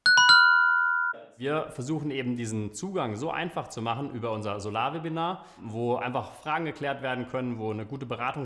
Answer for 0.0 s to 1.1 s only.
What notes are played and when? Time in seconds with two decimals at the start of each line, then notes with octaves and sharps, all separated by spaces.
0.06 F#6
0.17 B5
0.29 F6